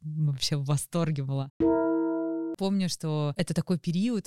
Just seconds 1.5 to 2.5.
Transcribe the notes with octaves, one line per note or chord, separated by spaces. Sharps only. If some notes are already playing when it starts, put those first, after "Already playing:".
E4 A#4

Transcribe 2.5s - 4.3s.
Помню, что это такой период